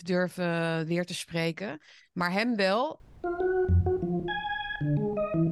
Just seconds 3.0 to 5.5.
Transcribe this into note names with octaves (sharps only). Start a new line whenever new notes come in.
F4
F#4
F2
F#4
F3
G#5
D3
G#3
D#5
E3